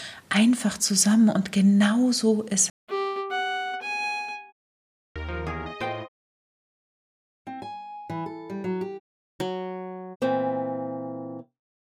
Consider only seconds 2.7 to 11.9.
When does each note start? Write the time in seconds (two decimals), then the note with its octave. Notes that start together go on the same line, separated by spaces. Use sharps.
2.89 G4
3.31 F#5
3.82 G#5
5.16 D#2 A#4
5.29 F3
5.47 E2 G#4
5.66 D#5
5.80 A2 F4 C5 G5
7.47 C4
7.62 G#5
8.10 E3
8.26 A4
8.50 G3
8.64 F#3
8.81 G4
9.40 F#3
10.22 A#2 E3 C4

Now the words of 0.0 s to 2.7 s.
einfach zusammen und genau so ist